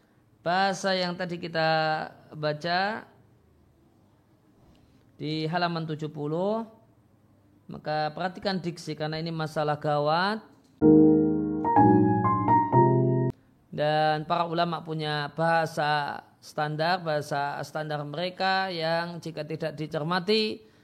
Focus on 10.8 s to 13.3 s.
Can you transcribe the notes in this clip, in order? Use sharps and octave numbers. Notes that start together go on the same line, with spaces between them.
D#2 D#3 G#3 A#4
A#5
A#1 G#2 F#3 G#5
C6
A#5
C3 F3 G#3 A#5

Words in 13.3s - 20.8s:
dan para ulama punya bahasa standar bahasa standar mereka yang jika tidak dicermati